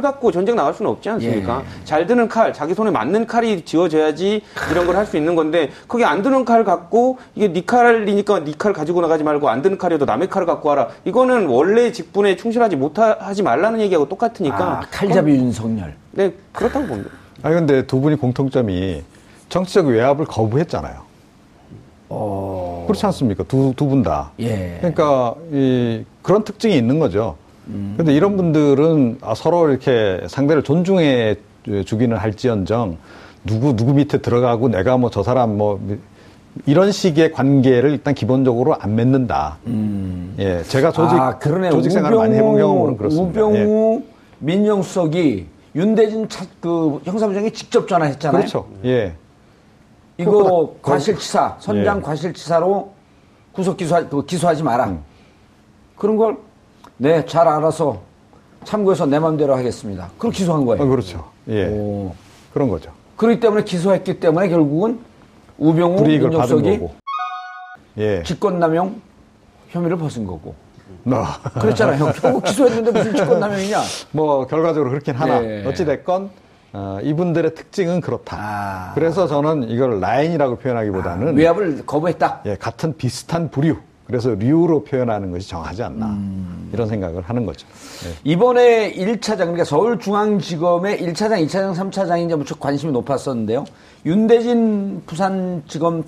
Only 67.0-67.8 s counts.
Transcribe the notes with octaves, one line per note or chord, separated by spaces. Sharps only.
C#6
D#6
F#5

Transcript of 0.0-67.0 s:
갖고 전쟁 나갈 수는 없지 않습니까? 예. 잘 드는 칼, 자기 손에 맞는 칼이 지어져야지 이런 걸할수 있는 건데, 그게 안 드는 칼 갖고, 이게 네 칼이니까 네칼 가지고 나가지 말고 안 드는 칼이어도 남의 칼을 갖고 와라. 이거는 원래 직분에 충실하지 못하지 말라는 얘기하고 똑같으니까. 아, 칼잡이 윤석열. 네, 그렇다고 봅니다. 아니 근데 두 분이 공통점이 정치적 외압을 거부했잖아요. 어, 그렇지 않습니까? 두두분 다. 예. 그러니까 이 그런 특징이 있는 거죠. 근데 이런 분들은 아, 서로 이렇게 상대를 존중해 주기는 할지언정 누구 누구 밑에 들어가고 내가 뭐저 사람 뭐 이런 식의 관계를 일단 기본적으로 안 맺는다. 예, 제가 조직 아. 조직 생활을 많이 해본 경험으로는 그렇습니다. 예. 우병우 민정수석이 윤대진 차, 그 형사부장이 직접 전화했잖아요. 그렇죠. 예. 이거 과실치사, 선장 예. 과실치사로 구속 기소하, 그 기소하지 마라. 음. 그런 걸, 네, 잘 알아서 참고해서 내 마음대로 하겠습니다. 그걸 기소한 거예요. 어, 그렇죠. 예. 오. 그런 거죠. 그렇기 때문에 기소했기 때문에 결국은 우병우 민정수석이.